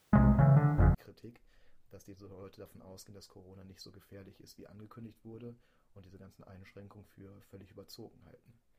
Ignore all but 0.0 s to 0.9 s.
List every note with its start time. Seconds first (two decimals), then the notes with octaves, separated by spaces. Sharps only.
0.13 B1 C3 G#3
0.39 C#3 E3
0.57 D3
0.78 G1 F2 C#3